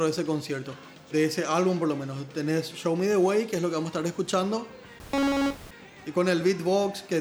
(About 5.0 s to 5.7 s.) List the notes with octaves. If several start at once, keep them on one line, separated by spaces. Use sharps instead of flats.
C#4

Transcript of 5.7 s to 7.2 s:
y con el beatbox, que